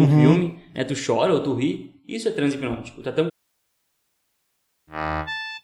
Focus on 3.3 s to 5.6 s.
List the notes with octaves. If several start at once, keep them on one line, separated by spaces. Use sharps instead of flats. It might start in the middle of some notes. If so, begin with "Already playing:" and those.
D#2
A5